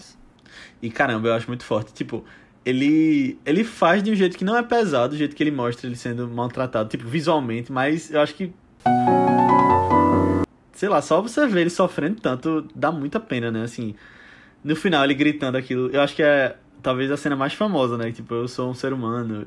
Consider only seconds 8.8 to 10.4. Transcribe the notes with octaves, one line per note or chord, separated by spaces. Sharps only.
B2 F#5
F#3 C#4 G#5
B2 G#5
A5
F#3 C#4 B5
B5
F#2 A5
E3 B3 D4 B5
F#2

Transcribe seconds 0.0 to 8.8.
isso. E caramba, eu acho muito forte. Tipo, ele ele faz de um jeito que não é pesado, do jeito que ele mostra ele sendo maltratado, tipo, visualmente, mas eu acho que,